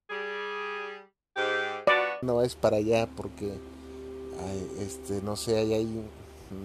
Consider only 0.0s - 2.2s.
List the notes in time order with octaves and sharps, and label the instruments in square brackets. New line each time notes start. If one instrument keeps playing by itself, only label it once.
[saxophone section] G3 G#4
G#2 G4
[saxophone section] F3 B3 F#4 [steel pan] D5